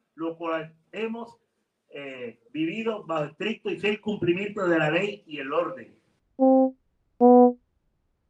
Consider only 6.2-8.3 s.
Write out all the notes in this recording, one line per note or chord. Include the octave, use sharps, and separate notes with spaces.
C4
B3